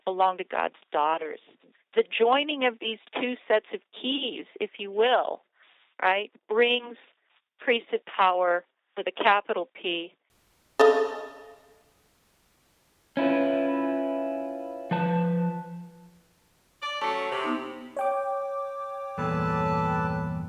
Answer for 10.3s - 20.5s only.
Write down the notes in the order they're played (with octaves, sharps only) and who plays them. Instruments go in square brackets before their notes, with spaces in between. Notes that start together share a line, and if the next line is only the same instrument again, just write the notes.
[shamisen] A4 D#5 F5
[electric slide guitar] C#4 E4 F4 B4
F3 B4 A5
[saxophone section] D5
[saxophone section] F#3 A3 C#4 [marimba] A5
[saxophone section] C3
[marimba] B3 D#4
[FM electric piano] C#5 G5 D6
[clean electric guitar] E2 G2 A#2 [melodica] A4 B4 A5